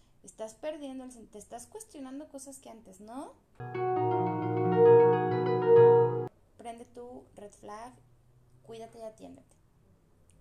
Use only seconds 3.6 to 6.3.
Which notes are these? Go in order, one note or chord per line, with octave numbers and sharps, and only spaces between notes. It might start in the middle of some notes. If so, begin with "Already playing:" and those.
Already playing: B2 G#4
F#4
A#2 D#4
F4
F3
F#4
A#2 F4
F#4
F3
A#4
B2 G#4
F#4
G#4
B2 B4
B4
A#4
B2 G#4